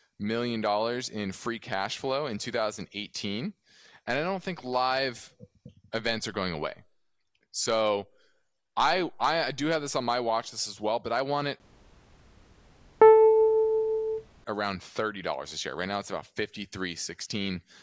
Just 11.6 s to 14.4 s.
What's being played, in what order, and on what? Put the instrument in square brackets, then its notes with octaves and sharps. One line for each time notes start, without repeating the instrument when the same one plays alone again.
[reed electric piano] A4